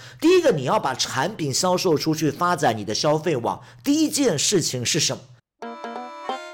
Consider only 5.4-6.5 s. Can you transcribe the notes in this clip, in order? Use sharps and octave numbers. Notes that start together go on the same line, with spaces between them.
A#3 D4 E4
A#3
B3
F#4
C4 D#4 F4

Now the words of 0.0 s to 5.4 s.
第一个，你要把产品销售出去，发展你的消费网，第一件事情是什么？